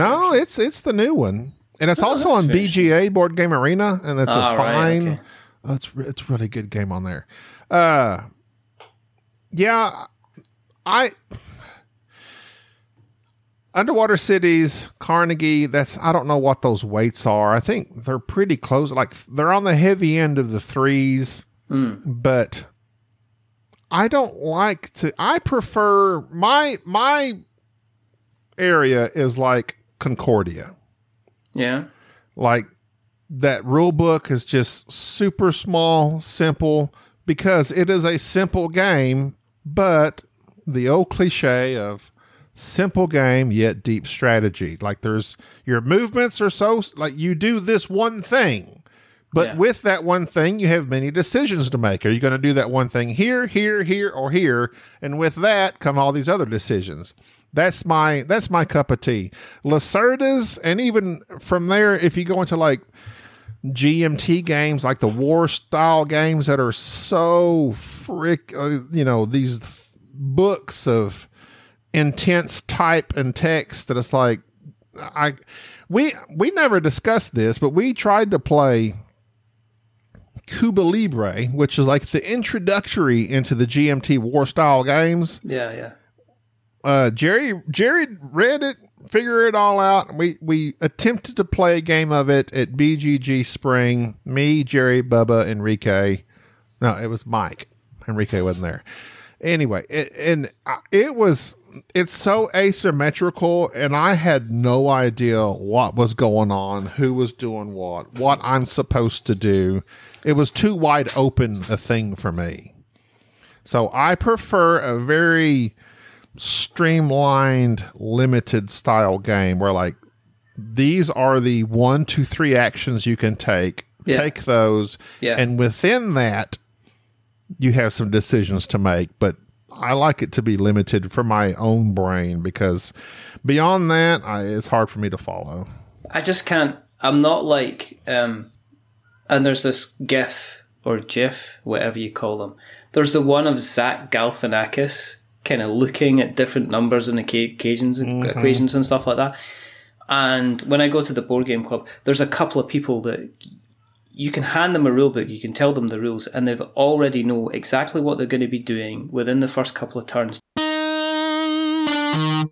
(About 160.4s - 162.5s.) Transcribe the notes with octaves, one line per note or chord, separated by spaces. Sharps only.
D#4
D4
D#3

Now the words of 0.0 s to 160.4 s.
No, it's it's the new one, and it's also on BGA Board Game Arena, and it's Ah, a right, fine. okay. oh, it's it's really good game on there. Uh, yeah, I underwater cities, Carnegie. That's I don't know what those weights are. I think they're pretty close. Like they're on the heavy end of the threes, but I don't like to. I prefer my my area is like Concordia. Yeah. Like that rule book is just super small, simple because it is a simple game, but the old cliche of simple game yet deep strategy. Like there's your movements are so like you do this one thing. But Yeah. with that one thing, you have many decisions to make. Are you going to do that one thing here, here, here, or here? And with that come all these other decisions. That's my that's my cup of tea. Lacerdas, and even from there, if you go into like GMT games, like the war style games that are so frick, uh, you know, these th- books of intense type and text that it's like, I, we we never discussed this, but we tried to play Cuba Libre, which is like the introductory into the GMT war style games Yeah. Yeah. uh, Jerry Jerry read it, figured it all out. We we attempted to play a game of it at BGG Spring. Me, Jerry, Bubba, Enrique. No, it was Mike. Enrique wasn't there. Anyway, it, and it was it's so asymmetrical, and I had no idea what was going on, who was doing what, what I'm supposed to do. It was too wide open a thing for me. So I prefer a very streamlined, limited style game where like these are the one, two, three actions you can take. Yeah. Take those, Yeah. and within that, you have some decisions to make. But I like it to be limited for my own brain because beyond that, I, it's hard for me to follow. I just can't. I'm not like. Um, and there's this GIF or GIF, whatever you call them. There's the one of Zach Galifianakis kind of looking at different numbers and equa- occasions and equations and stuff like that. And when I go to the board game club, there's a couple of people that you can hand them a rule book, you can tell them the rules, and they've already know exactly what they're going to be doing within the first couple of turns